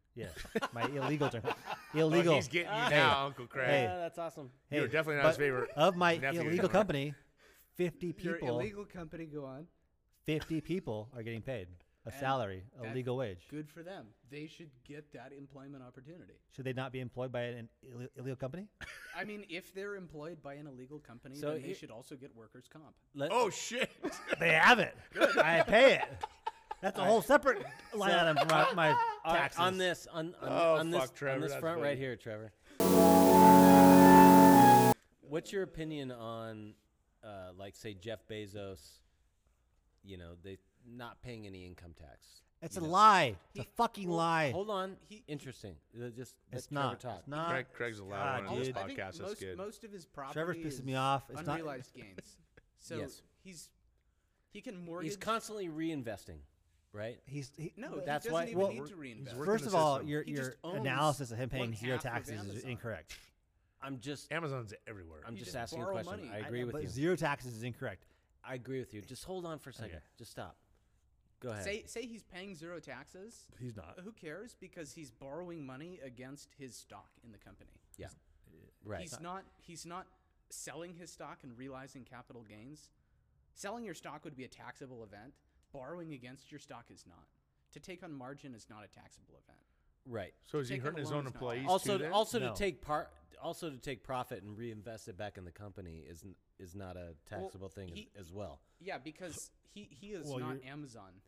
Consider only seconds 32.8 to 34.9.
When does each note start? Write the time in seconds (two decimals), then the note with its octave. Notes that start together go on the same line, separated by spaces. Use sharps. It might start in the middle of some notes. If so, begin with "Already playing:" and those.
Already playing: F#2 E3 A3
32.94 G#5
33.25 F#2 C#3 F#3 A3 A5
33.58 G#5
33.89 A5
34.52 B2 F#3 A3 G#5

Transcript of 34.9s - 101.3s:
What's your opinion on, uh, like, say Jeff Bezos you know they not paying any income tax. It's you a know. lie. It's a fucking lie. Hold on. He- Interesting. Uh, Just let It's Trevor not. talk. It's not. Craig, Craig's a loud God, one on this dude. I think podcast. That's most, good. most of his property Trevor's pissing is me off. It's not- unrealized gains. So Yes. he's he can mortgage. He's constantly reinvesting, right? He's he, no, he That's doesn't why- even well, need to reinvest. working First the of all, system. your He your just owns analysis of him paying one zero half of taxes is Amazon. incorrect. I'm just Amazon's everywhere. I'm just, just asking a borrow question. money. I I agree with but you. zero taxes is incorrect. I agree with you. Just hold on for a second. Okay. Just stop. Go ahead. Say say he's paying zero taxes. He's not. Who cares? Because he's borrowing money against his stock in the company. yeah. Uh, right. He's not he's not selling his stock and realizing capital gains. Selling your stock would be a taxable event. Borrowing against your stock is not. To take on margin is not a taxable event. right. so is he take hurting his own loan is employees Also, too? then? also No. to take part, also to take profit and reinvest it back in the company is n- is not a taxable thing he- as, as well. Yeah, because he, he is Well, not Amazon.